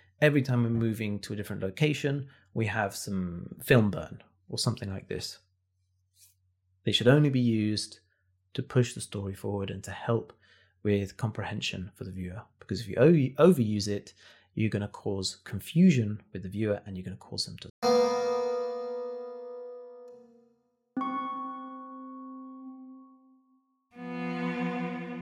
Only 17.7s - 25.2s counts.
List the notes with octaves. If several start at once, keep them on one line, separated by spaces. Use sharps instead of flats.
A#3 B3
C4 C#6
F3 B3